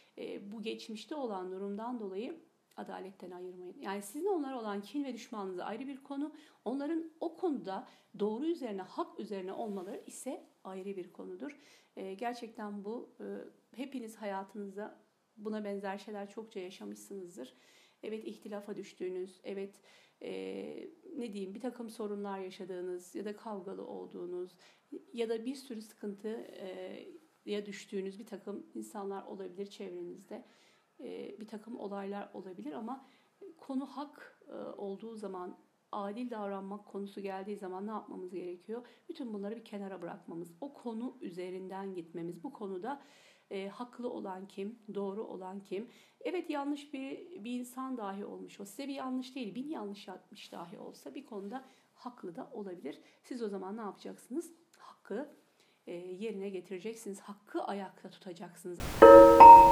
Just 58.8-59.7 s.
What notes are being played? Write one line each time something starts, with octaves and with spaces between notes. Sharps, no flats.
E4 A#4 C#5
A#5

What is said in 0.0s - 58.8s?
e, bu geçmişte olan durumdan dolayı adaletten ayırmayın. Yani sizin onlara olan kin ve düşmanlığınız ayrı bir konu. Onların o konuda doğru üzerine, hak üzerine olmaları ise ayrı bir konudur. E, gerçekten bu e, hepiniz hayatınızda buna benzer şeyler çokça yaşamışsınızdır. Evet ihtilafa düştüğünüz, evet e, ne diyeyim bir takım sorunlar yaşadığınız ya da kavgalı olduğunuz ya da bir sürü sıkıntı e, düştüğünüz bir takım insanlar olabilir çevrenizde. E, bir takım olaylar olabilir ama konu hak e, olduğu zaman adil davranmak konusu geldiği zaman ne yapmamız gerekiyor? Bütün bunları bir kenara bırakmamız, o konu üzerinden gitmemiz. Bu konuda e, haklı olan kim, doğru olan kim? Evet yanlış bir, bir insan dahi olmuş o. Size bir yanlış değil, bin yanlış yapmış dahi olsa bir konuda haklı da olabilir. Siz o zaman ne yapacaksınız? Hakkı e, yerine getireceksiniz. Hakkı ayakta tutacaksınız.